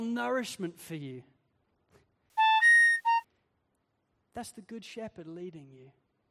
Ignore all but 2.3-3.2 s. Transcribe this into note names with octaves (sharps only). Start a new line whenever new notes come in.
A5
A#6
A#5